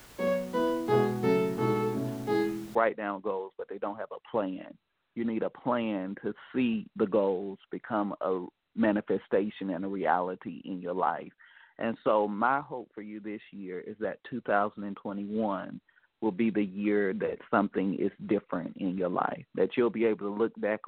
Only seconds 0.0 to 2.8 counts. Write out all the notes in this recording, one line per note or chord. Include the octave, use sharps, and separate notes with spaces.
F#3 B3 F#4 C#5
E3 B3 E4 B4
B2 G#3 B3 F#4 G#4
C#3 F#3 A3 A4
B2 G#3 D#4 A4
B2 A3 C#4
A2 E3 G#3 G#4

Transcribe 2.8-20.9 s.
write down goals, but they don't have a plan. You need a plan to see the goals become a manifestation and a reality in your life. And so, my hope for you this year is that 2021 will be the year that something is different in your life, that you'll be able to look back